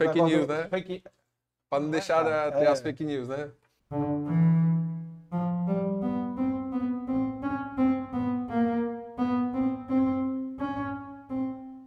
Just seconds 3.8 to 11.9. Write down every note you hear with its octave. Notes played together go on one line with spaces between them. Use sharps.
D3
E3
F3
G3
B3
C4
B3
C4
C#4
C4
B3
A#3
B3
C4
C4
C#4
C4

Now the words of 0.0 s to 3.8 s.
Fake news, né? Fake, Para não deixar cara, de ter é. as fake news, né?